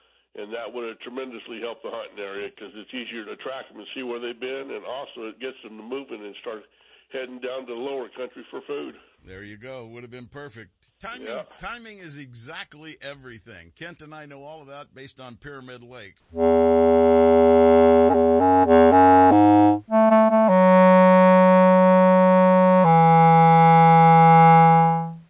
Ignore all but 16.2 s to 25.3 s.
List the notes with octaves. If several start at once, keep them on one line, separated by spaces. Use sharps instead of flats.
E2
F#2
E2
F#2
E2
F#2
G#2
A3
A3
A3
F#3
E3